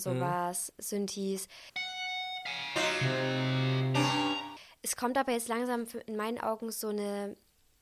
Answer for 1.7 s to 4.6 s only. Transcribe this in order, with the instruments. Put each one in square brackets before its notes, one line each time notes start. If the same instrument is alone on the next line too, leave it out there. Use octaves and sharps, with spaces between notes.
[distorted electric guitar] F#5
F5 G#5
[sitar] F#3 D#4 F4 [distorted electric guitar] G4 F5
[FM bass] C3
[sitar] G2 C#4 D4 [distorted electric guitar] A#5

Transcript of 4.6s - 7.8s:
Es kommt aber jetzt langsam in meinen Augen so eine,